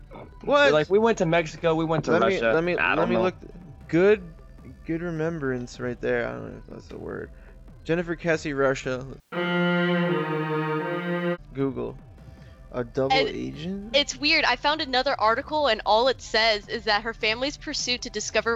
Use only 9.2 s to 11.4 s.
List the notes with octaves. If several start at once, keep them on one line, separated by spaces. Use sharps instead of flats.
F3
D#3
F3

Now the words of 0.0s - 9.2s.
What? They're like we went to Mexico, we went to let me Russia. let me I let don't me know. look. Good, good remembrance right there. I don't know if that's the word. Jennifer Kesse Russia.